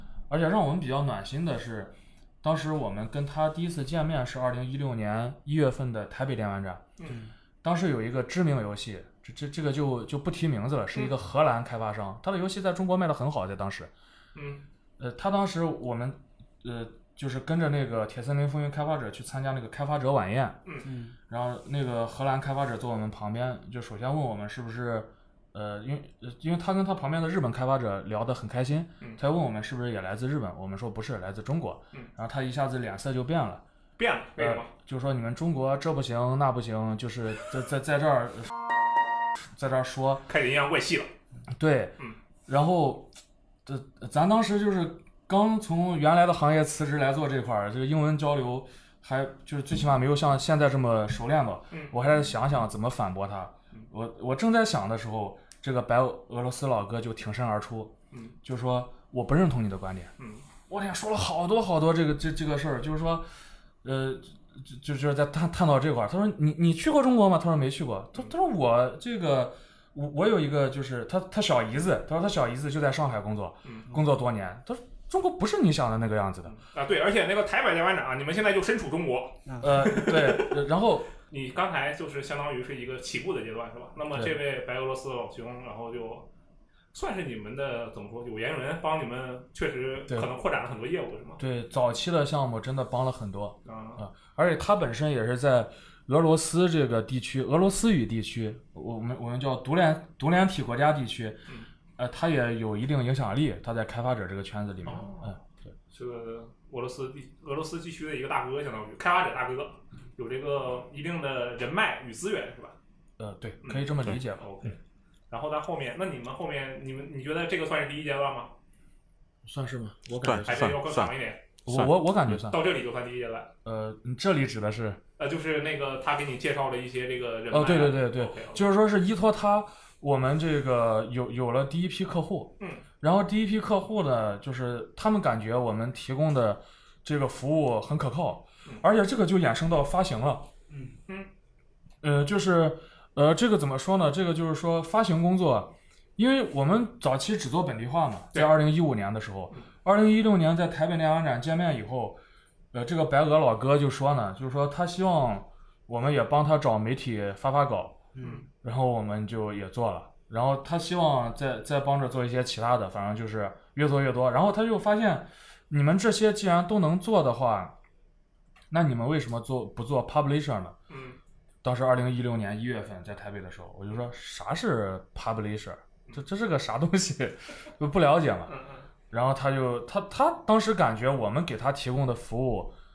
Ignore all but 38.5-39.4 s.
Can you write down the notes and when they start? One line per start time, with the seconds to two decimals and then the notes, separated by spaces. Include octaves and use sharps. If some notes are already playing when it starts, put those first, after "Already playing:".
Already playing: A#3 C6
38.70 A#5
38.96 A#5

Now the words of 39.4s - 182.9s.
在这儿说，开始阴阳怪气了。对，嗯，然后这咱当时就是刚从原来的行业辞职来做这块儿，这个英文交流还就是最起码没有像现在这么熟练吧。嗯我还在想想怎么反驳他。我我正在想的时候，这个白俄罗斯老哥就挺身而出，嗯，就说我不认同你的观点。嗯我天，说了好多好多这个这这个事儿，就是说，呃，就就就是在探探讨这块儿，他说你你去过中国吗？他说没去过。他他说我这个我我有一个就是他他小姨子，他说他小姨子就在上海工作，嗯工作多年。他说中国不是你想的那个样子的。啊，对，而且那个台北电玩展啊，你们现在就身处中国，呃，对，呃 然后 你刚才就是相当于是一个起步的阶段，是吧？那么这位白俄罗斯老兄，然后就算是你们的怎么说有缘人，帮你们确实可能扩展了很多业务，是吗？对早期的项目真的帮了很多。啊，啊，而且他本身也是在俄罗斯这个地区，俄罗斯语地区，我们我们叫独联独联体国家地区，嗯呃，他也有一定影响力，他在开发者这个圈子里面，哦嗯，对，是个俄罗斯地俄罗斯地区的一个大哥，相当于开发者大哥，有这个一定的人脉与资源，是吧呃，对，可以这么理解吧。？OK。然后在后面，那你们后面，你们你觉得这个算是第一阶段吗？算是吗？我感觉还是要更长一点？我我我感觉算。到这里就算第一阶段？呃，你这里指的是呃，就是那个他给你介绍了一些这个人。哦，对对对对就是说是依托他，我们这个有有了第一批客户，嗯，然后第一批客户呢，就是他们感觉我们提供的这个服务很可靠，而且这个就衍生到发行了，嗯。嗯，呃，就是呃，这个怎么说呢？这个就是说发行工作。因为我们早期只做本地化嘛，在二零一五年的时候，二零一六年在台北电玩展见面以后，呃，这个白鹅老哥就说呢，就是说他希望我们也帮他找媒体发发稿，嗯，然后我们就也做了，然后他希望再再帮着做一些其他的，反正就是越做越多，然后他就发现你们这些既然都能做的话，那你们为什么做不做 publisher 呢？嗯。当时二零一六年一月份在台北的时候，我就说啥是 publisher，这这是个啥东西，就不了解嘛。然后他就他他当时感觉我们给他提供的服务，